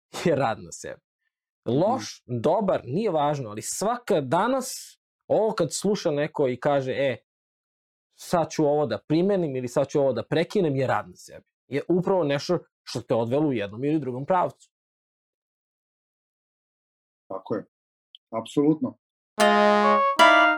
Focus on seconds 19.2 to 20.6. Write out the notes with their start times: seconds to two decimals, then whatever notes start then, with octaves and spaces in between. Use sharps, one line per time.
19.40 G#3 F4 D#5
19.84 C#5
20.19 D#4 E4 D5 F5 B5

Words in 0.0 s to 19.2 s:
je rad na sebi. Loš, dobar, nije važno, ali svaka danas, ovo kad sluša neko i kaže, e, sad ću ovo da primenim ili sad ću ovo da prekinem je rad na sebi. Je upravo nešto što te odvelo u jednom ili drugom pravcu. Tako je. Apsolutno.